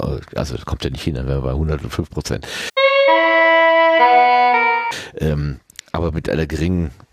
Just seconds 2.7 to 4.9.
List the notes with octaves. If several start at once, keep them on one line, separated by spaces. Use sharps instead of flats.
C#5
E4
B3
A#4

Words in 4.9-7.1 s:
Ähm, aber mit einer geringen,